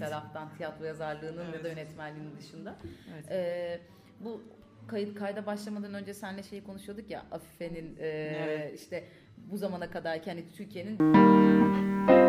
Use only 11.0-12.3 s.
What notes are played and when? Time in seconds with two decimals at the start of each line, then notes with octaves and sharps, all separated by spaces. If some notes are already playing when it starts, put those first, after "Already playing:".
Already playing: D#3
11.14 G3 A#3
11.61 G3
12.08 C4 F4 C5 D#5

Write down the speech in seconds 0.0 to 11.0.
taraftan tiyatro yazarlığının evet. ya da yönetmenliğinin dışında. Evet. E, bu kayıt kayda başlamadan önce seninle şeyi konuşuyorduk ya Afife'nin e, evet. işte bu zamana kadar hani Türkiye'nin